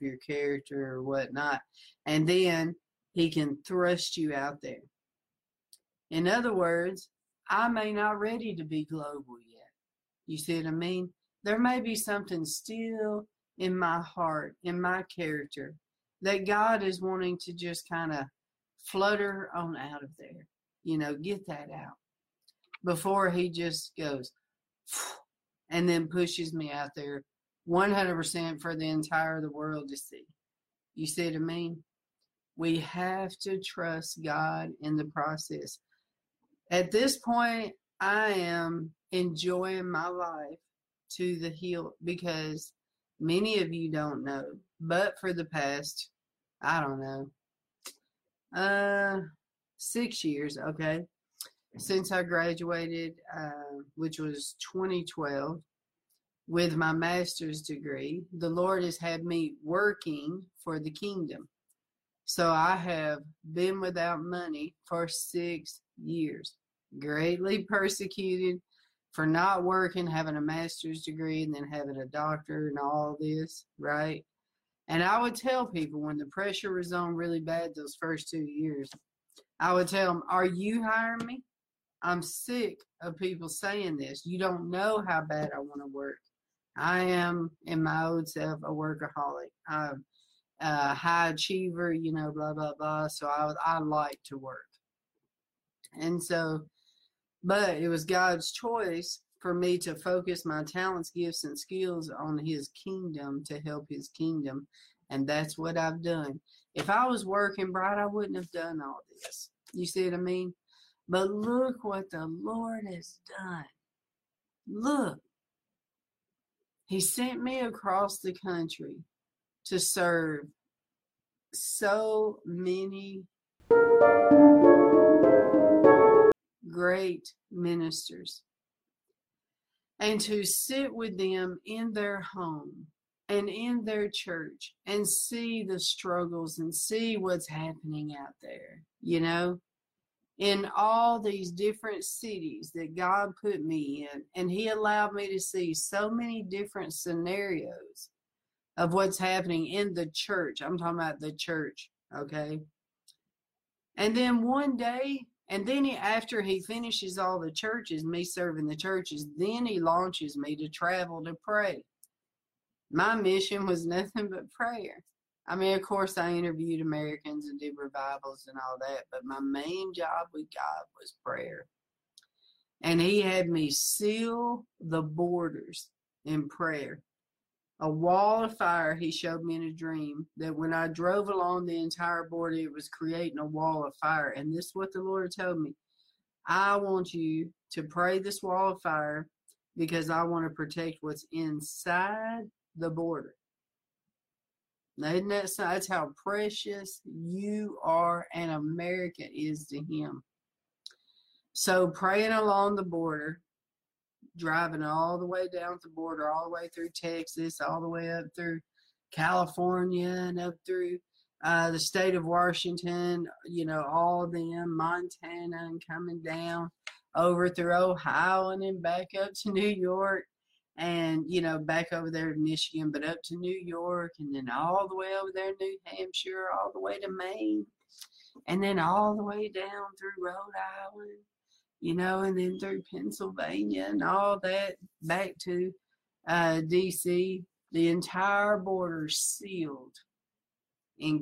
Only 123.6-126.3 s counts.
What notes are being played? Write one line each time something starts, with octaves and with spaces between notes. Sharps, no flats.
A#4
D5 F5
D4
F4 A4 C#5
D#4
G#4 C5 E5
D#4
F#4 A4 C#5
G#4